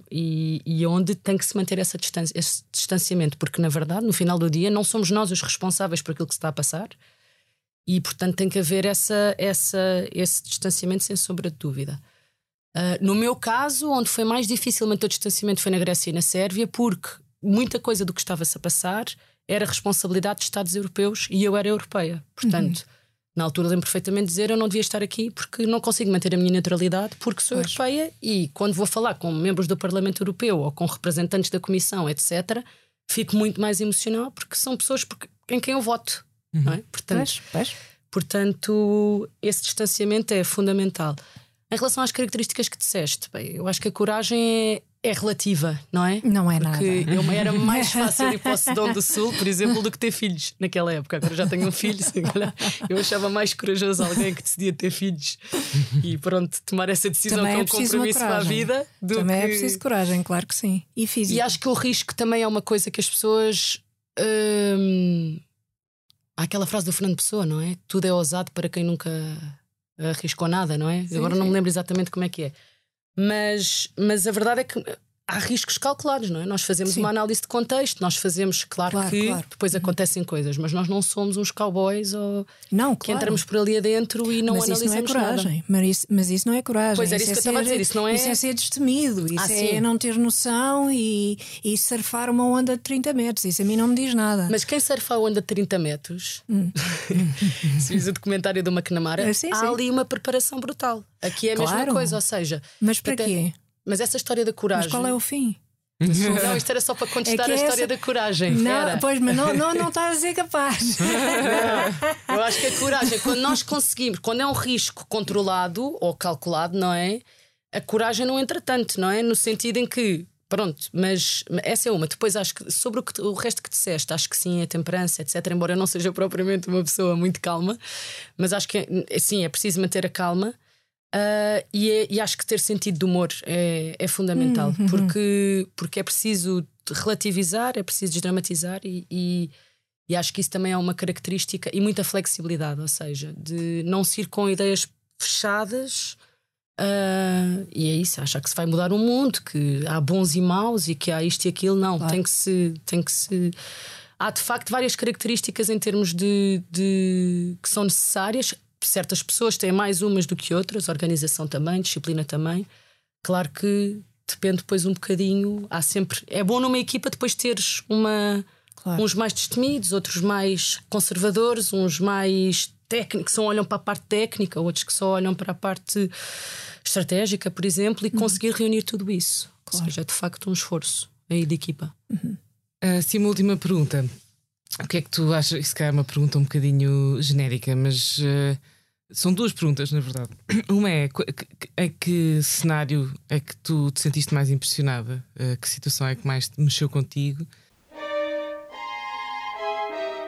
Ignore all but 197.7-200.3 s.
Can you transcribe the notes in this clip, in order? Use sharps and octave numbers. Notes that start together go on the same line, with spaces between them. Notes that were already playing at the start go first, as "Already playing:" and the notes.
D#4 D5
G#5 A#5 C6
G#4 E5 G#5 C6
D#4 G4 D#5 E5